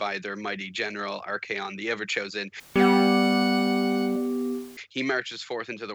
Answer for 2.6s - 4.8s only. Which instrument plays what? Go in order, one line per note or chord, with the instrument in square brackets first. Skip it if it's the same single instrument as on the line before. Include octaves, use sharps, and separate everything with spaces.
[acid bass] G3 [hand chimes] B3 [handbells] G4 [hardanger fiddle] F#5